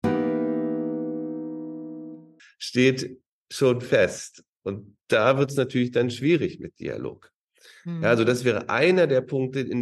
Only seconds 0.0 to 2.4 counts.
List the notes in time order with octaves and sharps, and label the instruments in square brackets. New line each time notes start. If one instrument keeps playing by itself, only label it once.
[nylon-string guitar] E3 A#3 B3 D#4 G4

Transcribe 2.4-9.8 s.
steht schon fest. Und da wird es natürlich dann schwierig mit Dialog. Mhm. Ja, also das wäre einer der Punkte in